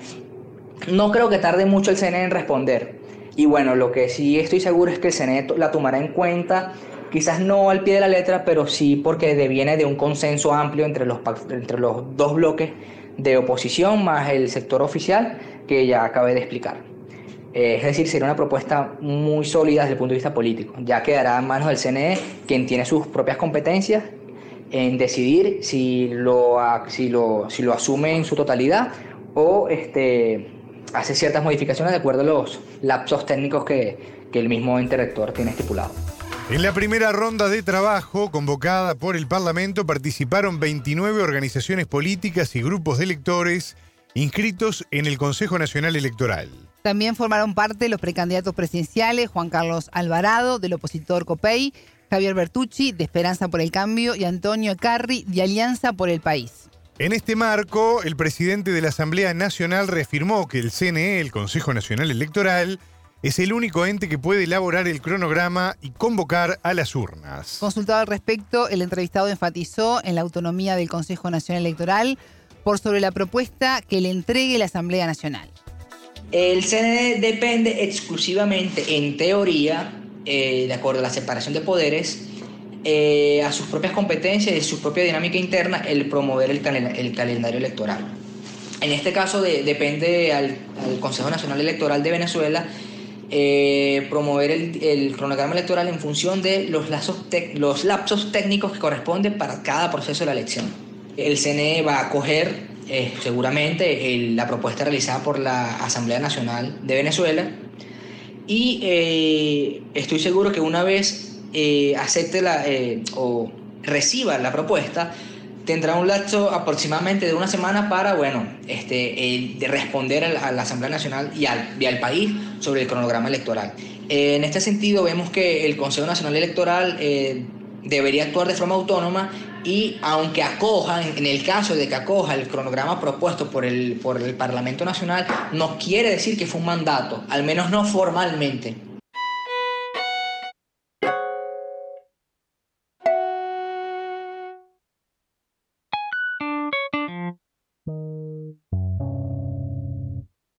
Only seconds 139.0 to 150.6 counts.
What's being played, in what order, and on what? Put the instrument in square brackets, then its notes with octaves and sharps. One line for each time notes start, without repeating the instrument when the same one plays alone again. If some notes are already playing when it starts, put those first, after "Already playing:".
[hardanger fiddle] B5
B4
F#5
[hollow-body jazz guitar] G#4 C5 C#5 F#5
[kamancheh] F#4 [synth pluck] E5 [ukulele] F#5
[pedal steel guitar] G#5
F#6
D4
C#5
D4
F3
[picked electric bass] D#3
F#2
E1 G2 C3 C#4